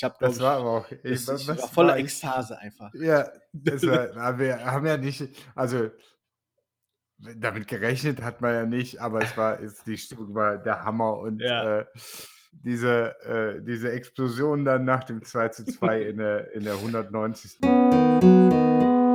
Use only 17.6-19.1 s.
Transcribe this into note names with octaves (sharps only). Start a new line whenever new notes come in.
B3 C#4
D#3
F#3 B3
D#3
G#3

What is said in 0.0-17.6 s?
habe das war aber auch. ich, ich- ich, war voller war ich- Ekstase einfach. Ja, das war, wir haben ja nicht, also damit gerechnet hat man ja nicht, aber es war, ist, die Stimmung war der Hammer und Ja. äh, diese, äh, diese Explosion dann nach dem 2 zu 2 in der, in der 190.